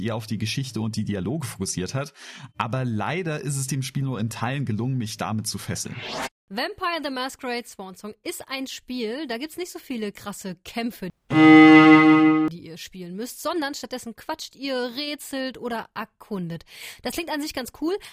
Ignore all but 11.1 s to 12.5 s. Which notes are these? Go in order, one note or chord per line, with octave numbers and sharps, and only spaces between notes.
D#3